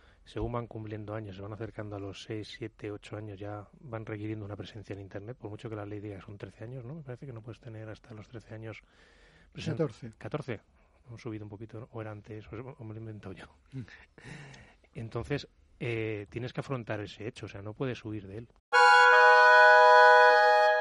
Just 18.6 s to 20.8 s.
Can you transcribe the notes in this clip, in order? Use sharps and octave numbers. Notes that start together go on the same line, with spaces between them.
B4 G#5 C#6 F6
D#5 G#5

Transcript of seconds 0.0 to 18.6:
según van cumpliendo años, se van acercando a los 6, 7, 8 años, ya van requiriendo una presencia en Internet, por mucho que la ley diga que son 13 años, ¿no? Me parece que no puedes tener hasta los 13 años. 14. 14. Hemos subido un poquito, o era antes, o me lo he inventado yo. Mm. Entonces, eh, tienes que afrontar ese hecho, o sea, no puedes huir de él.